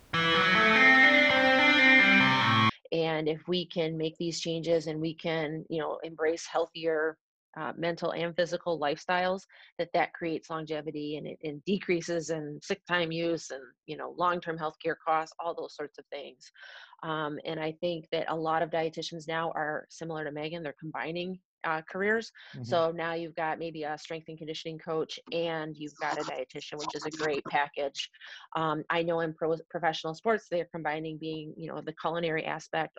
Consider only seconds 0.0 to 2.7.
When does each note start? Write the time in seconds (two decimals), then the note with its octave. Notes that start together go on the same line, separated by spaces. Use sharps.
0.14 E3
0.34 F#3
0.55 A3
0.76 C4
1.03 D4
1.30 C4
1.58 D4
1.79 C4
1.99 G3
2.20 C3
2.41 A2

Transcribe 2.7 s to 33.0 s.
And if we can make these changes and we can, you know, embrace healthier uh, mental and physical lifestyles that that creates longevity and it and decreases in sick time use and you know long-term healthcare costs all those sorts of things um, and i think that a lot of dietitians now are similar to megan they're combining uh, careers. Mm-hmm. So now you've got maybe a strength and conditioning coach and you've got a dietitian, which is a great package. Um, I know in pro- professional sports, they're combining being, you know, the culinary aspect